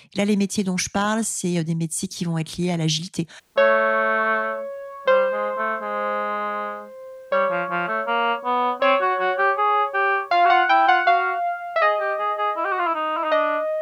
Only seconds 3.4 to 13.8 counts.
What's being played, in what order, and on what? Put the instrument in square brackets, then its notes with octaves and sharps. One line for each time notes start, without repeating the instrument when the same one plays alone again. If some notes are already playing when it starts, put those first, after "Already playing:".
[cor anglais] A3 [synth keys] C#5
[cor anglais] G3 [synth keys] C5
[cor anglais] G#3
A3
G#3
[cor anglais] G3 [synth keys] C#5
[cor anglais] F3
F3
A3
A#3
B3
[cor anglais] C4 [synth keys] C#5
[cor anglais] F#4
F#4
G4
G#4
G4
[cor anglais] F4 [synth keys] F5
[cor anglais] F#4
[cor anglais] F4 [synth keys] F#5
[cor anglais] E4 [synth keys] G5
[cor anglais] F4 [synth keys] F#5
[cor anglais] F#4 [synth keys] F5
[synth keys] E5
[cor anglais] G#4 [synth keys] D#5
[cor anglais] G4
G#4
G#4
E4
G4
F#4
F4
E4
D#4
E4
D#4
[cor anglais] D4 [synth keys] D#5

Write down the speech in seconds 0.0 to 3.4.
Là, les métiers dont je parle, c'est euh, des métiers qui vont être liés à l'agilité.